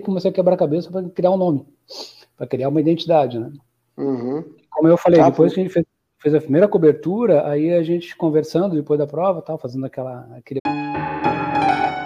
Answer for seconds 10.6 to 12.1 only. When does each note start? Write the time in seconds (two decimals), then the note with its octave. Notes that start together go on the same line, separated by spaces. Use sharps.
10.65 D3 G#5
10.94 D#2
11.24 F1 G#5
11.54 D3 G#5
11.62 G5
11.69 F#5
11.77 G5
11.84 F#5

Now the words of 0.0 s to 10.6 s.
e comecei a quebrar a cabeça para criar um nome, para criar uma identidade, né? Uhum. Como eu falei, ah, depois foi. que a gente fez, fez, a primeira cobertura, aí a gente conversando depois da prova, tal, fazendo aquela, aquele